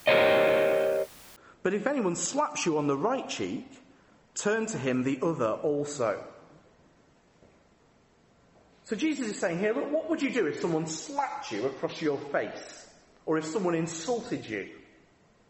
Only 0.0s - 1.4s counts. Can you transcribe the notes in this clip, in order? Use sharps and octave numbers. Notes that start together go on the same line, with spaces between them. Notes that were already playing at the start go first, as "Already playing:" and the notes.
G4 A#4 C5 C#5 D#5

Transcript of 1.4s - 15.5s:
But if anyone slaps you on the right cheek, turn to him the other also. So Jesus is saying here, look, what would you do if someone slapped you across your face? Or if someone insulted you?